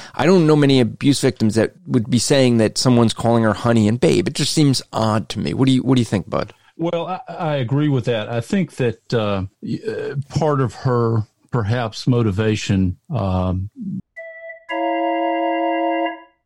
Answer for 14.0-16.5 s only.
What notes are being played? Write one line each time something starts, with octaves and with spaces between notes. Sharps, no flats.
E5
E4 C#5 E5 F5 A#5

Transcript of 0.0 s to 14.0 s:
I don't know many abuse victims that would be saying that someone's calling her honey and babe. It just seems odd to me. What do you What do you think, Bud? Well, I, I agree with that. I think that uh, part of her perhaps motivation, um,